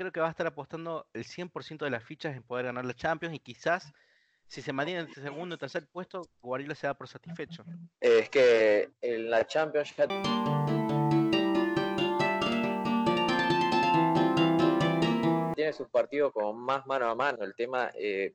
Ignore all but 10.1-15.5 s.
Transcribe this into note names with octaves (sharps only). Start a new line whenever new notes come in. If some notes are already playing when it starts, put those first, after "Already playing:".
Already playing: G3 D6
A#3 D4 C6
D3
A3 E4
D3
A3 E4
G3 A#5
D4 F4
G3 G5
D4 F4 F5
G3 E5
A#3 D4 F5
E5
G3
A#3 D4
F3 D5
A#5
C4 F4 G5
A5
F3 A5
C6
C4 F4 A5
F5
E3
G3 C4 F4
E3 F5
G3 C4 F4
E3 D5
A#3 E4 A#4
E3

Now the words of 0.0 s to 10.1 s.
creo que va a estar apostando el 100% de las fichas en poder ganar la Champions y quizás si se mantiene en el segundo o tercer puesto, Guardiola se da por satisfecho. Es que en la Champions ya